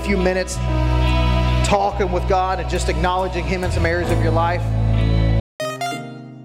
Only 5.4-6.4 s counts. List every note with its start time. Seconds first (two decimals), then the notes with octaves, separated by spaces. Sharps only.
5.60 C3 D#5
5.81 F5
5.92 D#3 A#3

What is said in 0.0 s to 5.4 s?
few minutes talking with God and just acknowledging Him in some areas of your life.